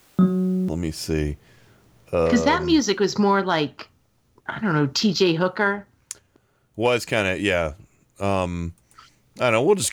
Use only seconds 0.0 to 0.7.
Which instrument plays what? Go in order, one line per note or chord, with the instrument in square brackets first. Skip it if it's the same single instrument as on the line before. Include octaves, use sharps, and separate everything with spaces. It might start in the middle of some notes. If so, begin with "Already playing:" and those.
[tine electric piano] F#3